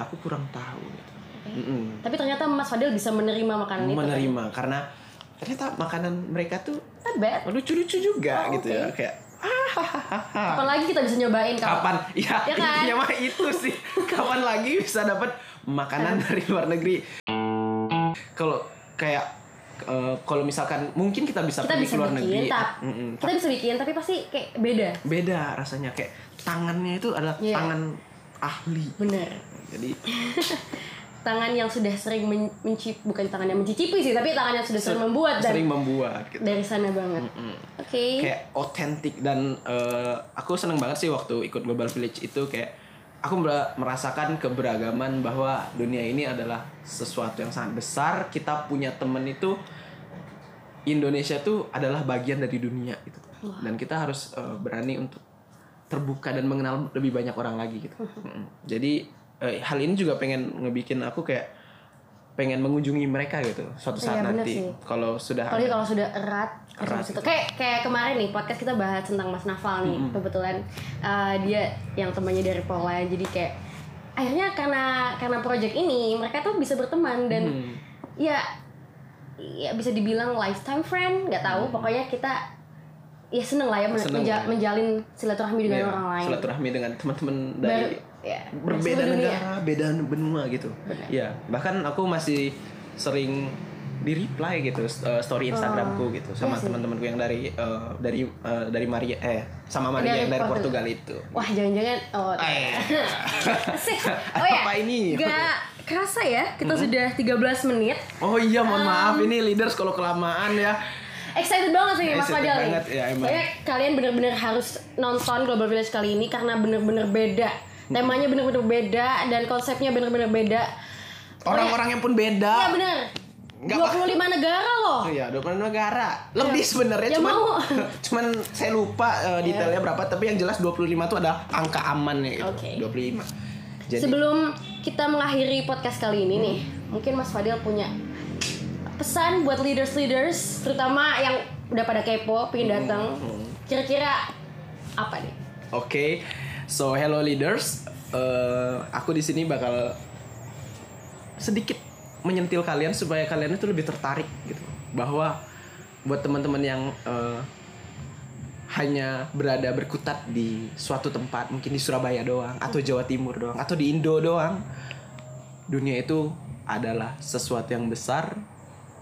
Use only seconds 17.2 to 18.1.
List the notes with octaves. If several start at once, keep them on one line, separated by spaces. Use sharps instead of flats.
A2
E3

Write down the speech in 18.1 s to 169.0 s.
kalau kayak eh, kalau misalkan mungkin kita bisa kita pergi bisa ke luar bikin, negeri tapi Mm-mm. kita bisa bikin tapi pasti kayak beda. beda rasanya kayak tangannya itu adalah Iya. tangan ahli Bener. jadi Tangan yang sudah sering men- mencip bukan tangan yang mencicipi sih, tapi tangan yang sudah sering membuat dan sering membuat gitu dari sana banget. Oke. kayak otentik dan eh, aku seneng banget sih waktu ikut Global Village itu kayak aku mer- merasakan keberagaman bahwa dunia ini adalah sesuatu yang sangat besar. Kita punya temen itu Indonesia tuh adalah bagian dari dunia gitu. Dan kita harus eh, berani untuk terbuka dan mengenal lebih banyak orang lagi gitu. Jadi eh, hal ini juga pengen ngebikin aku kayak pengen mengunjungi mereka gitu suatu saat Iya, nanti kalau sudah Apalagi ada- kalau sudah erat, Erat erat itu. gitu. Kayak kayak kemarin nih podcast kita bahas tentang Mas Nafal nih. Kebetulan uh, dia yang temannya dari Pola. Jadi kayak akhirnya karena karena project ini mereka tuh bisa berteman dan Hmm. ya ya bisa dibilang lifetime friend, nggak tahu. Pokoknya kita ya seneng lah ya Seneng menja- lah. menjalin silaturahmi dengan Iya, orang lain. silaturahmi dengan teman-teman dari ya, berbeda negara, beda benua gitu. Benar. Iya, bahkan aku masih sering di reply gitu uh, story Instagramku gitu sama iya teman-temanku yang dari uh, dari uh, dari Maria eh sama Maria Dari yang dari Portugal. Portugal itu. Wah jangan-jangan oh Eh. Asik. Oh ya Apa ini? Gak kerasa ya Kita sudah 13 menit Oh iya, mohon Um, maaf ini leaders kalau kelamaan ya. Excited banget sih Mas Fadil nih banget, ya, emang. Kalian bener-bener harus nonton Global Village kali ini Karena bener-bener beda Temanya bener-bener beda Dan konsepnya bener-bener beda Orang-orangnya pun beda. Iya bener Nggak 25 negara loh Oh iya, 20 negara. Lebih sebenarnya Ya cuman mau. cuman saya lupa uh, detailnya berapa tapi yang jelas 25 itu ada angka amannya gitu. Oke. 25. Jadi Sebelum kita mengakhiri podcast kali ini nih Mungkin Mas Fadil punya pesan buat leaders-leaders Terutama yang udah pada kepo, pengen datang Kira-kira apa nih? Oke, so hello leaders, Eh, aku di sini bakal sedikit menyentil kalian supaya kalian itu lebih tertarik gitu, bahwa buat teman-teman yang eh, hanya berada berkutat di suatu tempat, mungkin di Surabaya doang, atau Jawa Timur doang, atau di Indo doang, dunia itu adalah sesuatu yang besar.